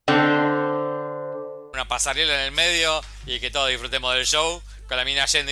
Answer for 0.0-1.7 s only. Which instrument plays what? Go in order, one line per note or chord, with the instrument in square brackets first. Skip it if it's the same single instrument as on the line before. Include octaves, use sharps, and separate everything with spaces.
[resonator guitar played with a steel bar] D3 C4